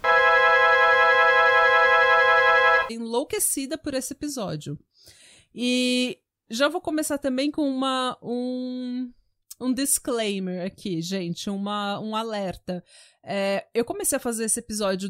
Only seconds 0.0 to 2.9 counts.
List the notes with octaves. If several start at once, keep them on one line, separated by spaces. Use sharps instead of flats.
B4 C5 E5 G#5